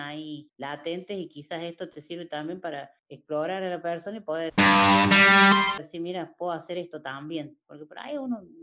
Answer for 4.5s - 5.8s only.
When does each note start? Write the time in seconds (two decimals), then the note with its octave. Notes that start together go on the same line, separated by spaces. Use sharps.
4.58 G2
5.12 G3
5.53 C6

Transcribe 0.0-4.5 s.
ahí latentes y quizás esto te sirve también para explorar a la persona y poder